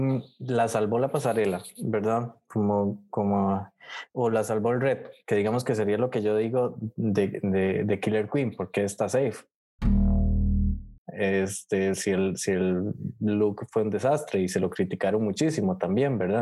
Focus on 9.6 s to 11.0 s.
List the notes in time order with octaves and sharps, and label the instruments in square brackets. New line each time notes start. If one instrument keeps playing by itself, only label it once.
[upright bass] D#1 G3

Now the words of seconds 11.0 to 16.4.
Este, si el, si el look fue un desastre y se lo criticaron muchísimo también, ¿verdad?